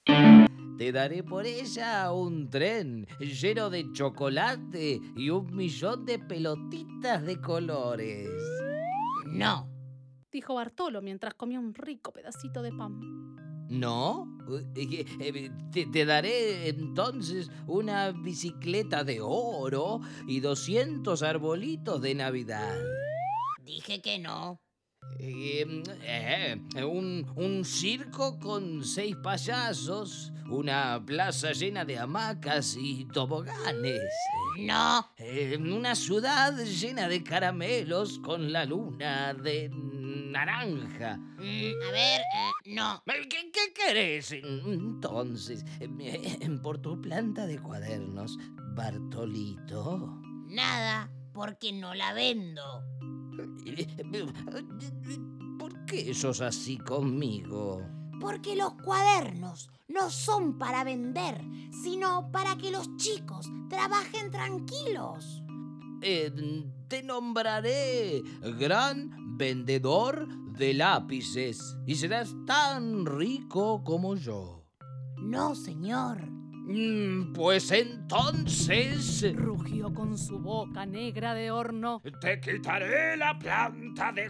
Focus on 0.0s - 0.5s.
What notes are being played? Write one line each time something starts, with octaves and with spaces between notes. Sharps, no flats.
D3
A2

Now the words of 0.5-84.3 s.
Te daré por ella un tren lleno de chocolate y un millón de pelotitas de colores. No. Dijo Bartolo mientras comía un rico pedacito de pan. ¿No? Eh, eh, Te, te daré entonces una bicicleta de oro y 200 arbolitos de Navidad. Dije que no. Eh, eh, un, un circo con seis payasos, una plaza llena de hamacas y toboganes. No. Eh, una ciudad llena de caramelos con la luna de naranja. Mm, a ver, eh, no. Eh, ¿Qué, qué querés entonces? Eh, Por tu planta de cuadernos, Bartolito. Nada, porque no la vendo. ¿Por qué sos así conmigo? Porque los cuadernos no son para vender, sino para que los chicos trabajen tranquilos. Eh, te nombraré gran vendedor de lápices y serás tan rico como yo. No, señor. Mm, Pues entonces Rugió con su boca negra de horno Te quitaré la planta de